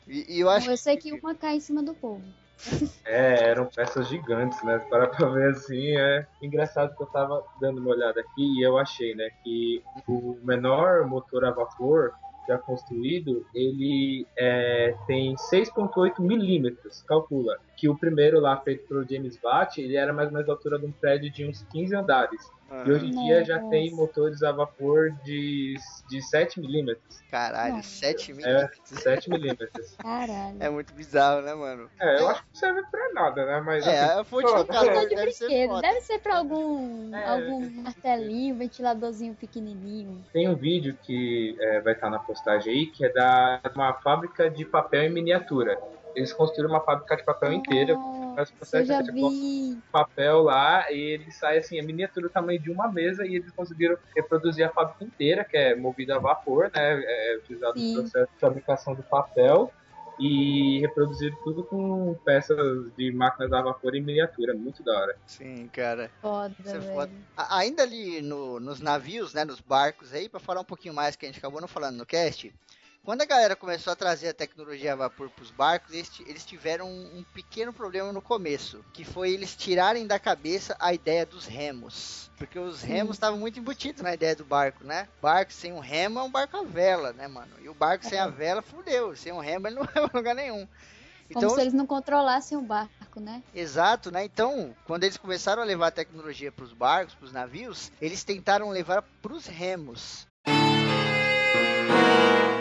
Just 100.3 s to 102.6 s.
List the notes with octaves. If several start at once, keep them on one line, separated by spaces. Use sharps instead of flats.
A2 D3 A4 A5
G#4 C5
A#2
A#2 E3 G#3 A#3 B3 E4 F#4 A#4